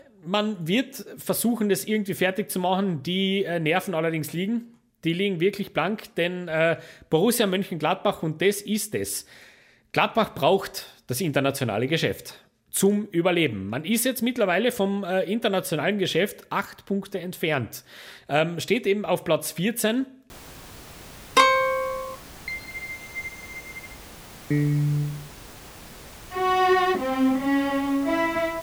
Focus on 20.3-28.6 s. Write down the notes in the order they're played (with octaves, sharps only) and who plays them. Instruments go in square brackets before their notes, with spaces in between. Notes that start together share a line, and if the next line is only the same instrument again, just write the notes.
[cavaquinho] C5 C#6
[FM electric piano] C7
D3
[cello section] F#4
C4
C#4
E4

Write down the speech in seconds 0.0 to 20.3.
man wird versuchen, das irgendwie fertig zu machen. Die äh, Nerven allerdings liegen. Die liegen wirklich blank, denn äh, Borussia Mönchengladbach, und das ist es. Gladbach braucht das internationale Geschäft zum Überleben. Man ist jetzt mittlerweile vom äh, internationalen Geschäft acht Punkte entfernt. Ähm, steht eben auf Platz 14.